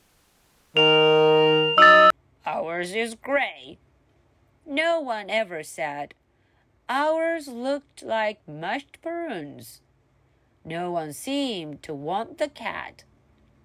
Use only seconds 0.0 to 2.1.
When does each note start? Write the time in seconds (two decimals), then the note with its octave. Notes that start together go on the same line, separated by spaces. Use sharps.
0.77 D#3 A#4 F7
1.78 F#3 D#4 D#5 E6 A6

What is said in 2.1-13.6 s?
Ours is gray. No one ever said, Ours looked like mashed prunes. No one seemed to want the cat.